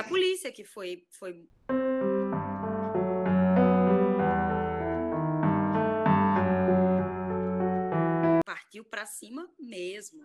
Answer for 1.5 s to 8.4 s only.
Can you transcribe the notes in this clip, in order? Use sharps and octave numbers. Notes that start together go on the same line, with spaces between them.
C4
G3
G2
A3
F#3
F#2
B3
G3
E2
A4
E4
D#3
G2
A3
G2
F#2
F#3
F#2
A4
F#4
E3
E4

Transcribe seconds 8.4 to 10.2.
partiu para cima mesmo,